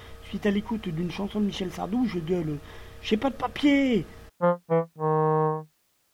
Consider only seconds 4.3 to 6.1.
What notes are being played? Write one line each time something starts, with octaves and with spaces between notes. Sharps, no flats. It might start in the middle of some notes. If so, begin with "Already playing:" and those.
F3
E3
D#3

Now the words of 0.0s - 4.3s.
Suite à l'écoute d'une chanson de Michel Sardou, je gueule J'ai pas de papier